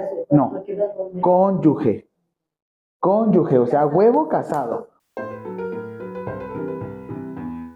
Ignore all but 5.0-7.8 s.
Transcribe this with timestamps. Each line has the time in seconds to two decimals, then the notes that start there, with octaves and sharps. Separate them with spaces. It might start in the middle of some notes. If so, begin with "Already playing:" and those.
5.17 A2 C5
5.31 B4
5.45 F#3 A4
5.58 A#4
5.72 A2 A#4
6.00 F#3 B4
6.15 B4
6.26 C2 C5
6.40 B4
6.49 A4
6.54 C3 E3 G3 A#4
6.68 B4
6.81 C2
7.09 C3 E3 G3
7.37 E2